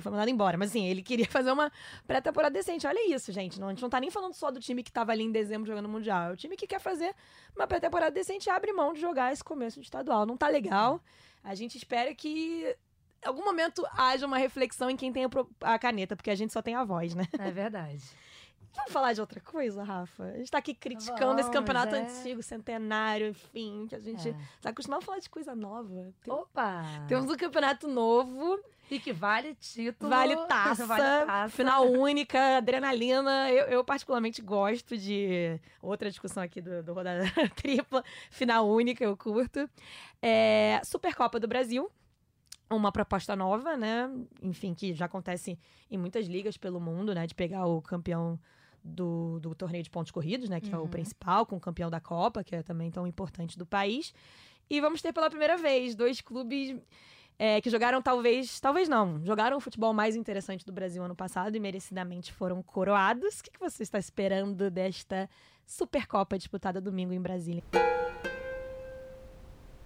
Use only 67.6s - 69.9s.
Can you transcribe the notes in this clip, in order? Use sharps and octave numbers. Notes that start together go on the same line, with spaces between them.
A#4 B4 G#5
C5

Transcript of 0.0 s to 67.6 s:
foi mandado embora. Mas assim, ele queria fazer uma pré-temporada decente. Olha isso, gente. Não, a gente não tá nem falando só do time que tava ali em dezembro jogando Mundial. É o time que quer fazer uma pré-temporada decente e abre mão de jogar esse começo de estadual. Não tá legal. A gente espera que em algum momento haja uma reflexão em quem tem a caneta, porque a gente só tem a voz, né? É verdade. Vamos falar de outra coisa, Rafa? A gente tá aqui criticando esse campeonato é. antigo, centenário, enfim, que a gente É. tá acostumado a falar de coisa nova. Tem- Opa! Temos um campeonato novo. E que vale título. Vale taça, vale taça. final única, adrenalina. Eu, eu particularmente gosto de. Outra discussão aqui do, do Rodada Tripla, final única, eu curto. É, Supercopa do Brasil. Uma proposta nova, né? Enfim, que já acontece em muitas ligas pelo mundo, né? De pegar o campeão do, do torneio de pontos corridos, né? Que é o principal, com o campeão da Copa, que é também tão importante do país. E vamos ter pela primeira vez dois clubes é, que jogaram talvez, talvez não, jogaram o futebol mais interessante do Brasil ano passado e merecidamente foram coroados. O que, que você está esperando desta Supercopa disputada domingo em Brasília